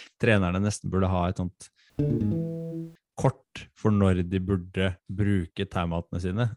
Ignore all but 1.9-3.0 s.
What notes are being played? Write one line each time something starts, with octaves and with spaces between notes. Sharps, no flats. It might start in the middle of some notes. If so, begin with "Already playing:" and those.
D3
A#2
G#2
E3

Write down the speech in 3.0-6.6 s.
kort for når de burde bruke timeoutene sine.